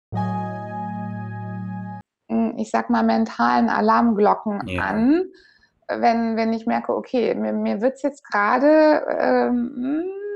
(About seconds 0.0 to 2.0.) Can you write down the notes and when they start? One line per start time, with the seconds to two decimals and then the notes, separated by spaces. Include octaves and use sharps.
0.12 A2 F#3 D#5 G#5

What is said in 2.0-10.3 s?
hm, ich sag mal, mentalen Alarmglocken ja. an, wenn, wenn ich merke, okay, mir, mir wird's jetzt gerade, ähm, hm,